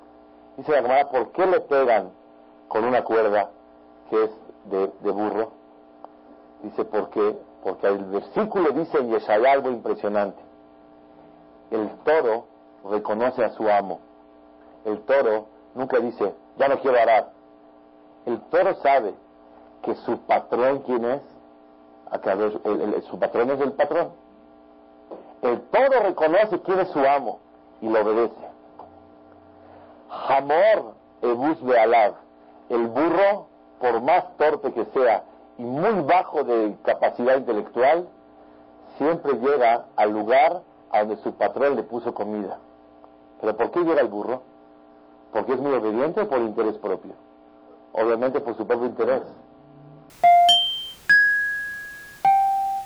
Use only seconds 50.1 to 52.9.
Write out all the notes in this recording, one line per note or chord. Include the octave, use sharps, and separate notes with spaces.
F5
G7
G#6
G5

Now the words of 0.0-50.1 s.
Dice la Gemara, ¿por qué le pegan con una cuerda que es de, de burro? Dice, porque, porque el versículo dice en Yeshaya algo impresionante. El toro reconoce a su amo. El toro nunca dice, ya no quiero arar. El toro sabe que su patrón, ¿quién es? su patrón es el patrón. El toro reconoce quién es su amo y lo obedece. Hamor ebus alab. El burro, por más torpe que sea y muy bajo de capacidad intelectual, siempre llega al lugar a donde su patrón le puso comida. ¿Pero por qué llega el burro? ¿Porque es muy obediente o por interés propio? Obviamente por su propio interés.